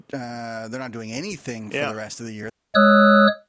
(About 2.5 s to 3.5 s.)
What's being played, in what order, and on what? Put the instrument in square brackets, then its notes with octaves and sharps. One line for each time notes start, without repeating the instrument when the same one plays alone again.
[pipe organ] G#3 C#5 D#6 E6 F#6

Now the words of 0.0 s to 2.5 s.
uh, they're not doing anything for Yeah. the rest of the year.